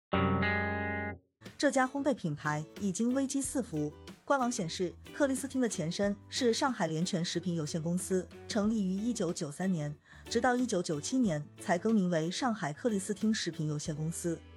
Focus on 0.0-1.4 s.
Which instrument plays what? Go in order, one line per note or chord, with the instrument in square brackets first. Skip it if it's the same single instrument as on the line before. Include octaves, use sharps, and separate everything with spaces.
[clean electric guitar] C2 F#3 [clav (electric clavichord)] F#2 G3
[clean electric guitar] G#3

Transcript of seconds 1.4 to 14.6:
这家烘焙品牌已经危机四伏。官网显示，克里斯汀的前身是上海联全食品有限公司，成立于一九九三年，直到一九九七年才更名为上海克里斯汀食品有限公司。